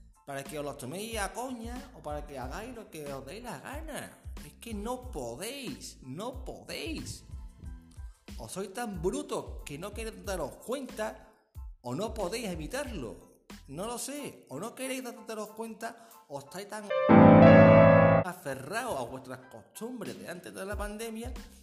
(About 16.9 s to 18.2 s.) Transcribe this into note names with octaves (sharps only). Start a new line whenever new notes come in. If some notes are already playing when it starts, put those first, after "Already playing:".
Already playing: C5 D5
A1 G2 E3 A3 C4
E5
C#5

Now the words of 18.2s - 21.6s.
aferrados a vuestras costumbres de antes de la pandemia